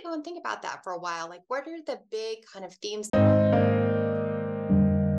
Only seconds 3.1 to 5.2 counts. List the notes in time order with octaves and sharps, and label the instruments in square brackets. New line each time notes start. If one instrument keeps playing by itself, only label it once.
[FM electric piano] G#2 D#3 G#3 [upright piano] C4 D#4
[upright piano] A#3 D4
[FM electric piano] F2 D3 G3 D4